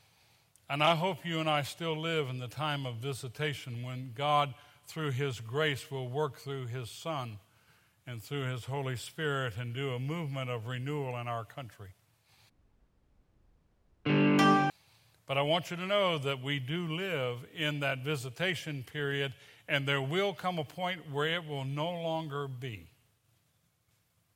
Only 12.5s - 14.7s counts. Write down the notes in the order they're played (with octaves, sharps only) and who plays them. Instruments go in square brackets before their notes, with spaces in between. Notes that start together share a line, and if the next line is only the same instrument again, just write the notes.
[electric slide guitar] D3 G3
[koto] G4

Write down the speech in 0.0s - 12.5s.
And I hope you and I still live in the time of visitation when God through His grace, will work through His Son and through His Holy Spirit and do a movement of renewal in our country.